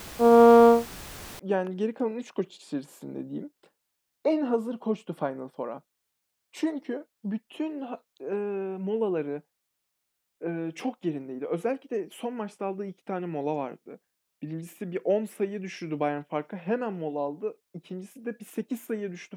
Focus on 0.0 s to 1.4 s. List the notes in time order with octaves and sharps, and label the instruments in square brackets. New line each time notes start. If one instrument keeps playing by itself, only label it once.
[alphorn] A#3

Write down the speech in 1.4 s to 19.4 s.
yani geri kalan 3 koç içerisinde diyeyim, en hazır koçtu Final Four'a. Çünkü bütün eee, molaları, eee, çok yerindeydi. Özellikle de son maçta aldığı 2 tane mola vardı. 1'incisi bir 10 sayı düşürdü Bayern farkı, hemen mola aldı. 2'ncisi de bir 8 sayıya düştü